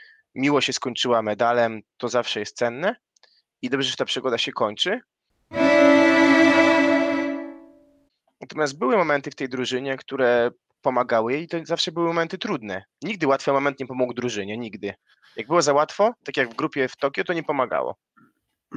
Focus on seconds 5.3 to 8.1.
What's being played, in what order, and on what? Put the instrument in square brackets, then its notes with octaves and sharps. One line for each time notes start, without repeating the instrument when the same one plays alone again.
[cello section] C#4 D4 E4 E5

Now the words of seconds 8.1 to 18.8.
Natomiast były momenty w tej drużynie, które pomagały jej i to zawsze były momenty trudne. Nigdy łatwy moment nie pomógł drużynie, nigdy. Jak było za łatwo, tak jak w grupie w Tokio, to nie pomagało.